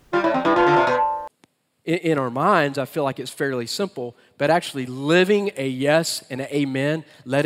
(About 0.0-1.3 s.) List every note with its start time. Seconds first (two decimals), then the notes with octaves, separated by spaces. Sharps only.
0.13 G3 F4
0.24 A2 E4
0.34 F2 C4
0.45 G2 E4
0.55 B2 F4
0.66 D3
0.76 C3
0.87 B2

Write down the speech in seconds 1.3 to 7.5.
in, our minds. I feel like it's fairly simple, but actually living a yes and an amen, let